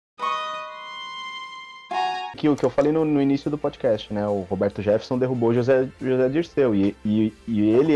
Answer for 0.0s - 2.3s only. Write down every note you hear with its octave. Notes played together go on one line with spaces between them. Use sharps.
B4 D#5 C#6
C6
F4 F#4 G#5 A#5